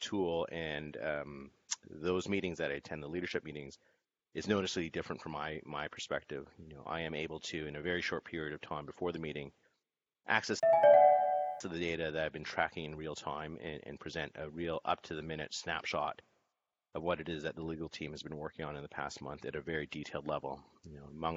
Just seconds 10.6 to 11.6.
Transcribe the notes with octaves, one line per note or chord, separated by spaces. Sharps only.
E5
G#5
D5
F#5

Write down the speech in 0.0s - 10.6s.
tool and um, those meetings that I attend, the leadership meetings, is noticeably different from my, my perspective. You know, I am able to, in a very short period of time before the meeting, access